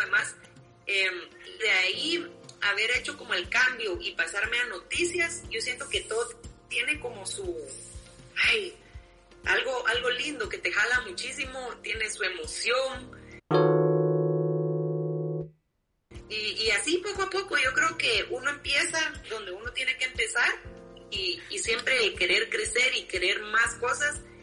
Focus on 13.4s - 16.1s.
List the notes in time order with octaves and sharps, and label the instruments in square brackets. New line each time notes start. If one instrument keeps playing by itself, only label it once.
[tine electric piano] D#3 F4 F#4 A4 B4 C#5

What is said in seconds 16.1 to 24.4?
y, y así poco a poco yo creo que uno empieza donde uno tiene que empezar y, y siempre querer crecer y querer más cosas